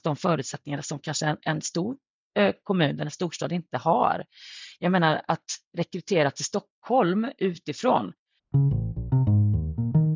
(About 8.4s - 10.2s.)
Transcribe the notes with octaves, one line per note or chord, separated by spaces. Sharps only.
C#3
A1
A#1
C3
G#2
D#2
A#2
D#3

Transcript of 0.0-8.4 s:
de förutsättningarna som kanske en, en stor kommun, en storstad inte har. Jag menar att rekrytera till Stockholm utifrån